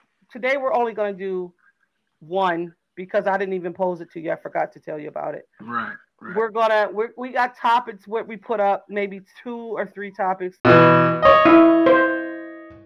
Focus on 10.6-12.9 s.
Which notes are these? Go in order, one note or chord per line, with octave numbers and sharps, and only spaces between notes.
B2 E3
C#5 D#5
E4
C5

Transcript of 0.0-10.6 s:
Today we're only gonna do one because I didn't even pose it to you. I forgot to tell you about it. Right. right. We're gonna we're, we got topics what we put up maybe two or three topics